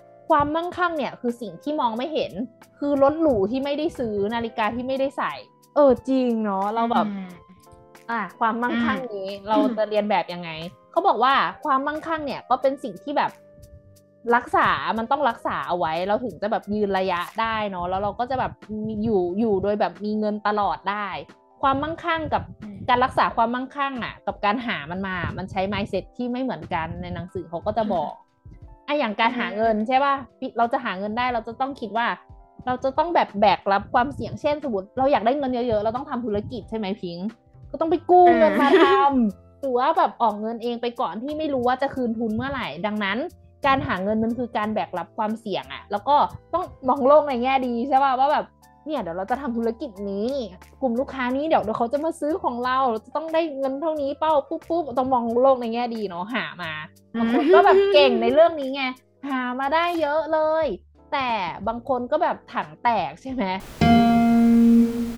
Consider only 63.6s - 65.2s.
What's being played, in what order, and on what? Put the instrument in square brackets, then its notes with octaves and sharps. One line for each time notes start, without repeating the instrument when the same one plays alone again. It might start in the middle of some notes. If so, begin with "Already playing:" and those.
[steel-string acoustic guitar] A#3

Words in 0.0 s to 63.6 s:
ความมั่งคั่งเนี่ยคือสิ่งที่มองไม่เห็นคือรถหรูที่ไม่ได้ซื้อนาฬิกาที่ไม่ได้ใส่เออจริงเนาะเราแบบอะความมั่งคั่งนี้เราจะเรียนแบบยังไงเขาบอกว่าความมั่งคั่งเนี่ยก็เป็นสิ่งที่แบบรักษา มันต้องรักษาเอาไว้ เราถึงจะแบบยืนระยะได้เนาะ แล้วเราก็จะแบบมีอยู่ อยู่โดยแบบมีเงินตลอดได้ ความมั่งคั่งกับอืมการรักษาความมั่งคั่งอะ กับการหามันมา มันใช้ mindset ที่ไม่เหมือนกัน ในหนังสือเขาก็จะบอก อะอย่างการหาเงินใช่ป่ะเราจะหาเงินได้เราจะต้องคิดว่าเราจะต้องแบบแบกรับความเสี่ยงเช่นสมมติเราอยากได้เงินเยอะๆ เราต้องทำธุรกิจใช่ไหมพิงค์ก็ต้องไปกู้เงินมาทำหรือว่าแบบออกเงินเองไปก่อนที่ไม่รู้ว่าจะคืนทุนเมื่อไหร่ ดังนั้นการหาเงินมันคือการแบกรับความเสี่ยงอะแล้วก็ต้องมองโลกในแง่ดีใช่ป่ะว่าแบบเนี่ยเดี๋ยวเราจะทำธุรกิจนี้กลุ่มลูกค้านี้เดี๋ยวเดี๋ยวเขาจะมาซื้อของเราเราจะต้องได้เงินเท่านี้เป้าปุ๊บปุ๊บต้องมองโลกในแง่ดีเนาะหามาบางคนก็แบบเก่งในเรื่องนี้ไงหามาได้เยอะเลยแต่บางคนก็แบบถังแตกใช่ไหม